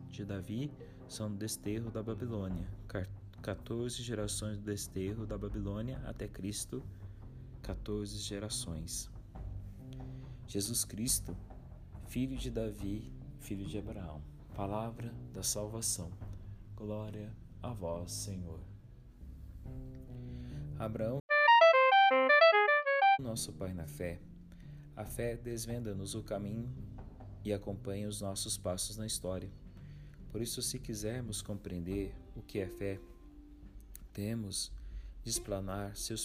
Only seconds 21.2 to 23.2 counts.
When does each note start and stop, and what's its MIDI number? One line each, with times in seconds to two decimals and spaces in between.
21.30 21.43 74
21.48 21.56 82
21.61 21.69 76
21.73 21.87 72
21.92 22.09 79
22.11 22.25 60
22.29 22.40 74
22.41 22.52 76
22.53 22.64 68
22.68 22.79 74
22.86 23.00 73
23.02 23.16 79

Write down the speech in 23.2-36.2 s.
nosso pai na fé, a fé desvenda-nos o caminho e acompanha os nossos passos na história. Por isso, se quisermos compreender o que é fé, temos de explanar seus